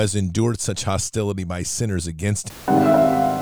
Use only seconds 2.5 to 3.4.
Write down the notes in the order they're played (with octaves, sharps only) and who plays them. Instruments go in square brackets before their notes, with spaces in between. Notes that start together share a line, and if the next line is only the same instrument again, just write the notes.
[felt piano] G#2 D#3 G3 C4 F#5
F5
E5
F5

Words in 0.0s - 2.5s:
has endured such hostility by sinners against